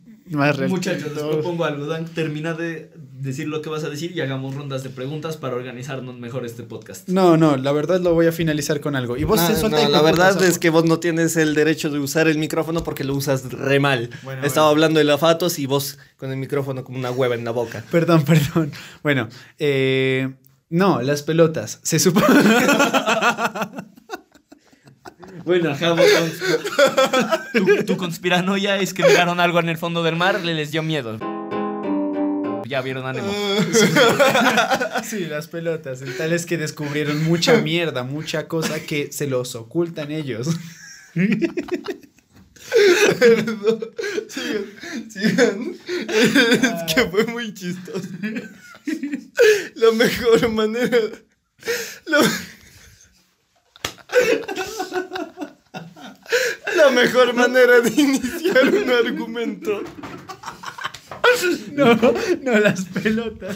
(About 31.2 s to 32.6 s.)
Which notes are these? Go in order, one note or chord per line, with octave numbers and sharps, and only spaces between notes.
E3 G#3 C4
E3 G#3 C4
G2 G3 A#3
G2 G3 A#3
A#2 G#3 C4 F4